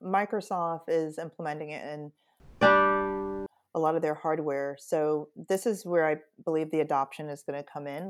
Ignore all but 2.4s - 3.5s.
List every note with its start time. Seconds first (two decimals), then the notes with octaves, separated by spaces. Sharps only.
2.61 G3 D4 G4 D5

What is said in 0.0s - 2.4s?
Microsoft is implementing it in